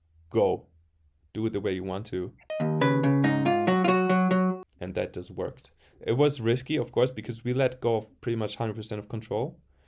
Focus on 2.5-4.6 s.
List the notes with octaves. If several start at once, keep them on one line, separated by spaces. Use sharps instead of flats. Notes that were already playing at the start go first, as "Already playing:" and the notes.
Already playing: D#5
D#2
C#3 B4
C#3
G#2 D#4
G#2 F4
F#3 F#4
F4
F#3 F#4
F#3
F#3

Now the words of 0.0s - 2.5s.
go. Do it the way you want to.